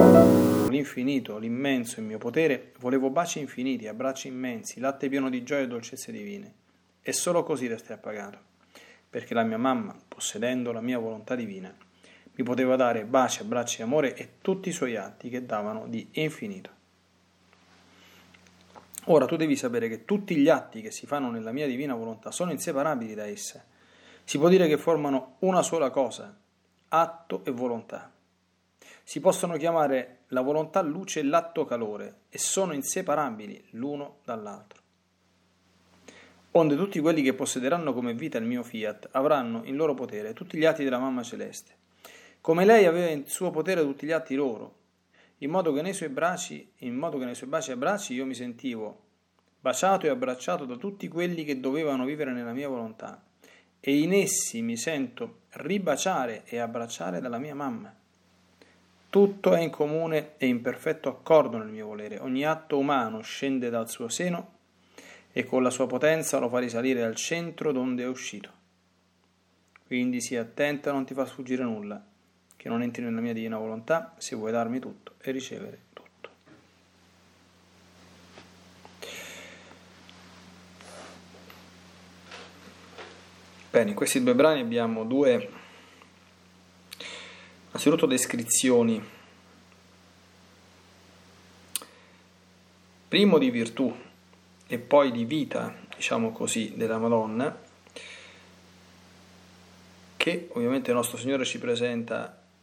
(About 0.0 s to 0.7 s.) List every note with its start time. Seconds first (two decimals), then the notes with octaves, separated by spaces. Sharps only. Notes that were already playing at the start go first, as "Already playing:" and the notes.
Already playing: G#2 F#3 B3 D#5 E5
0.14 E5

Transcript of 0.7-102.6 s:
l'infinito, l'immenso in mio potere, volevo baci infiniti, abbracci immensi, latte pieno di gioia e dolcezze divine e solo così restai appagato, perché la mia mamma, possedendo la mia volontà divina, mi poteva dare baci, abbracci e amore e tutti i suoi atti che davano di infinito. Ora tu devi sapere che tutti gli atti che si fanno nella mia divina volontà sono inseparabili da essa. Si può dire che formano una sola cosa, atto e volontà. Si possono chiamare la volontà luce e l'atto calore e sono inseparabili l'uno dall'altro. Onde tutti quelli che possederanno come vita il mio fiat avranno in loro potere tutti gli atti della mamma celeste, come lei aveva in suo potere tutti gli atti loro, in modo che nei suoi bracci, in modo che nei suoi baci e abbracci io mi sentivo baciato e abbracciato da tutti quelli che dovevano vivere nella mia volontà, e in essi mi sento ribaciare e abbracciare dalla mia mamma. Tutto è in comune e in perfetto accordo nel mio volere, ogni atto umano scende dal suo seno e con la sua potenza lo fa risalire al centro donde è uscito. Quindi sii attenta non ti far sfuggire nulla, che non entri nella mia divina volontà se vuoi darmi tutto e ricevere tutto. Bene, in questi due brani abbiamo due, innanzitutto descrizioni, primo di virtù e poi di vita, diciamo così, della Madonna, che ovviamente il nostro Signore ci presenta